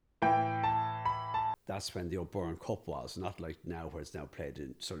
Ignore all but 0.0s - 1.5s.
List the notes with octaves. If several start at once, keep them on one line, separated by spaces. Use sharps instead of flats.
A2 E3 G5
A5
B5
A5